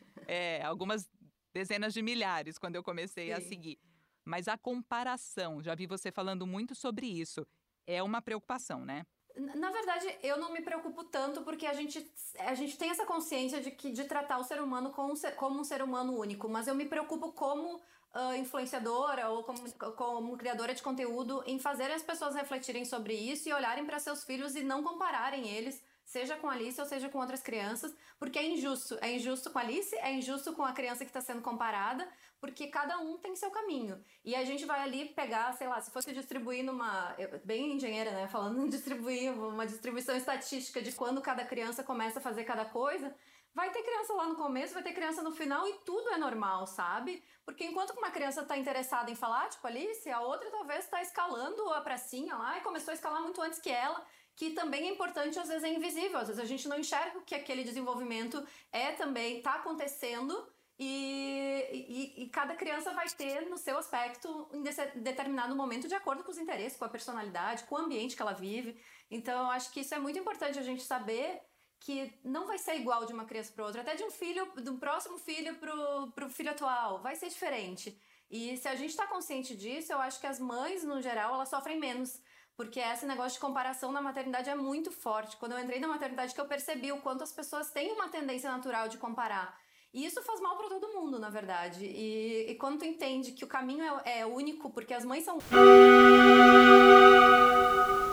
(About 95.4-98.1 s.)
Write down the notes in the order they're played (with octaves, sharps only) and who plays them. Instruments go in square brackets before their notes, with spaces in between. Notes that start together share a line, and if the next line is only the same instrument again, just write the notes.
[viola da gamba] B3 [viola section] G4 F#5 [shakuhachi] D#6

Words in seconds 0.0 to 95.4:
é, algumas dezenas de milhares quando eu comecei Sim. a seguir. Mas a comparação, já vi você falando muito sobre isso, é uma preocupação, né? Na verdade, eu não me preocupo tanto porque a gente, a gente tem essa consciência de que de tratar o ser humano como um ser, como um ser humano único, mas eu me preocupo como uh, influenciadora ou como, como criadora de conteúdo em fazer as pessoas refletirem sobre isso e olharem para seus filhos e não compararem eles seja com a Alice ou seja com outras crianças, porque é injusto. É injusto com a Alice, é injusto com a criança que está sendo comparada, porque cada um tem seu caminho. E a gente vai ali pegar, sei lá, se fosse distribuir numa. Bem engenheira, né? Falando distribuir, uma distribuição estatística de quando cada criança começa a fazer cada coisa. Vai ter criança lá no começo, vai ter criança no final e tudo é normal, sabe? Porque enquanto uma criança está interessada em falar, tipo Alice, a outra talvez está escalando a pracinha lá e começou a escalar muito antes que ela que também é importante, às vezes é invisível, às vezes a gente não enxerga que aquele desenvolvimento é também, está acontecendo e, e, e, cada criança vai ter no seu aspecto em determinado momento de acordo com os interesses, com a personalidade, com o ambiente que ela vive. Então, acho que isso é muito importante a gente saber que não vai ser igual de uma criança para outra, até de um filho, de um próximo filho para o filho atual, vai ser diferente. E se a gente está consciente disso, eu acho que as mães, no geral, elas sofrem menos porque esse negócio de comparação na maternidade é muito forte. Quando eu entrei na maternidade que eu percebi o quanto as pessoas têm uma tendência natural de comparar. E isso faz mal para todo mundo, na verdade. E, e, quando tu entende que o caminho é, é único, porque as mães são